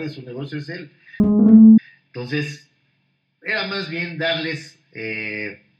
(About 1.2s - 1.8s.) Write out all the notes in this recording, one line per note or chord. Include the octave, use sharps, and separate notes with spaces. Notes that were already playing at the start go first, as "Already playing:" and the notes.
Already playing: G#3
A#3
A3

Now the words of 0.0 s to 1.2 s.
de su negocio es él?